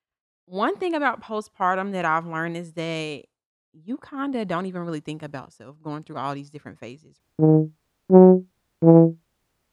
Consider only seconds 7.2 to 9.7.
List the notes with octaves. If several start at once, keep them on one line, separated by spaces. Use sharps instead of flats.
D#3
F#3
E3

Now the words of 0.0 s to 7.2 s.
one thing about postpartum that I've learned is that you kind of don't even really think about self going through all these different phases,